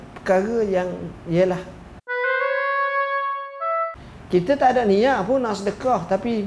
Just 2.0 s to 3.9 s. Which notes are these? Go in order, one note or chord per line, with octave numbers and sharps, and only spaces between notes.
B4
C5
C#5
E5